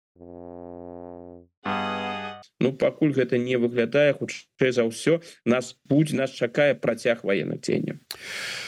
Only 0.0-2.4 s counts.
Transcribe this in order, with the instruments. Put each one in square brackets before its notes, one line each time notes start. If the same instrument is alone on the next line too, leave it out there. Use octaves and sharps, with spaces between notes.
[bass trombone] F2
[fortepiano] G2 [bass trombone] B3 [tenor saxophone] G#4 [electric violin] D#5 F#5